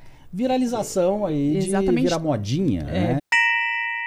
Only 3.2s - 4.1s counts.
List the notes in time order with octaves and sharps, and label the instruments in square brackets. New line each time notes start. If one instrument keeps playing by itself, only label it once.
[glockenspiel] A#5 A#6 B6 D7 E7 F#7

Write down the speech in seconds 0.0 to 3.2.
viralização aí de Exatamente. virar modinha, É, né?